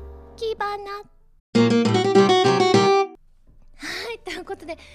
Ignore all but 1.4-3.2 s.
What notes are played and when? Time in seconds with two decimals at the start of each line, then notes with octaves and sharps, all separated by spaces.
1.55 A#2 F#3 A#3
1.70 A#3
1.85 A2 G3 A#3
1.94 F#4
2.04 G4
2.15 C3 G3 G4
2.29 F#4
2.44 C3 D#3 F#3 G4
2.60 F#4
2.74 C3 D#3 G3 G4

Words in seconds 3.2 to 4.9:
はい、ということで、